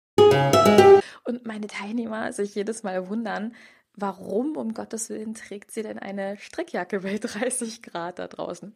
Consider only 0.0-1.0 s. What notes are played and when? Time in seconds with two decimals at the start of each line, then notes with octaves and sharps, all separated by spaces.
0.18 G#4
0.31 C#3
0.53 E5
0.65 G#3
0.78 G4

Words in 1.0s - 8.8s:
und meine Teilnehmer sich jedes Mal wundern, Warum um Gottes Willen trägt sie denn eine Strickjacke bei 30 Grad da draußen?